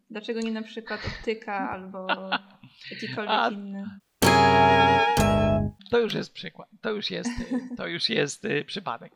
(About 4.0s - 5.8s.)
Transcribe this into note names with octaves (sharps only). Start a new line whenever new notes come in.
F#2 C3 C#4 E4 G#4 A#4 G#5
D1 G1 G2 G#3 E5